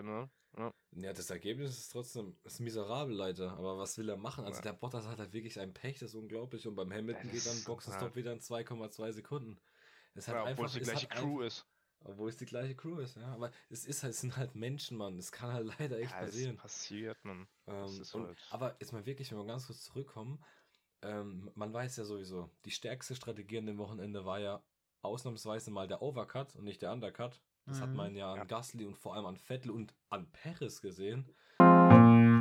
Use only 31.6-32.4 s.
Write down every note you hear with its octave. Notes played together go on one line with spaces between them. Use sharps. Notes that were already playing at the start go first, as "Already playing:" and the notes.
Already playing: F3 G#3 C4 F4
A#2